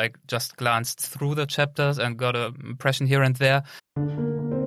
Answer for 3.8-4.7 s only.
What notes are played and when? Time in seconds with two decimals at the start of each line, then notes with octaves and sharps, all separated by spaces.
3.96 D3 D4
4.17 A#3
4.39 A#3
4.52 C4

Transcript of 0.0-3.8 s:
I just glanced through the chapters and got an impression here and there,